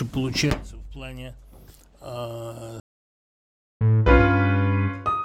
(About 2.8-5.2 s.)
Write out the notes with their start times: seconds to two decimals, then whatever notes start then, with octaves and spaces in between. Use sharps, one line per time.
3.81 A2
4.06 B1 C#4 F4 B4
4.18 G2
5.06 D#6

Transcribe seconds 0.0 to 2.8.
получается в плане э,